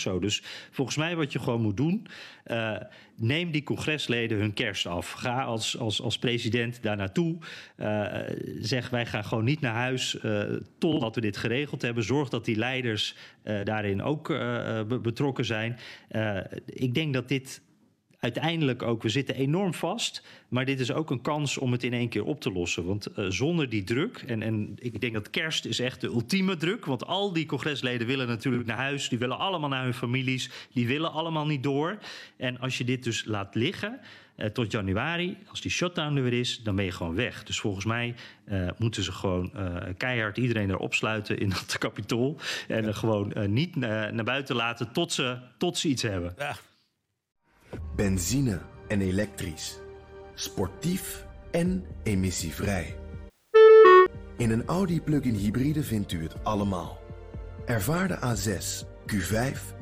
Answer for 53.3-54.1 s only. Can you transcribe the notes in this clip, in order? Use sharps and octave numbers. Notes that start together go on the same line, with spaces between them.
A4
A4
F#4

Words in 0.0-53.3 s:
zo. Dus volgens mij wat je gewoon moet doen... neem die congresleden hun kerst af. Ga als, als, als president daar naartoe. Eh, zeg, wij gaan gewoon niet naar huis eh, totdat we dit geregeld hebben. Zorg dat die leiders eh, daarin ook be- betrokken zijn. Ik denk dat dit uiteindelijk ook, we zitten enorm vast. Maar dit is ook een kans om het in één keer op te lossen. Want eh, zonder die druk, en, en ik denk dat kerst is echt de ultieme druk. Want al die congresleden willen natuurlijk naar huis. Die willen allemaal naar hun families. Die willen allemaal niet door. En als je dit dus laat liggen. Uh, tot januari, als die shutdown er weer is, dan ben je gewoon weg. Dus volgens mij uh, moeten ze gewoon keihard iedereen erop sluiten in dat kapitool. En ja. gewoon niet naar buiten laten tot ze, tot ze iets hebben. Ja. Benzine en elektrisch. Sportief en emissievrij.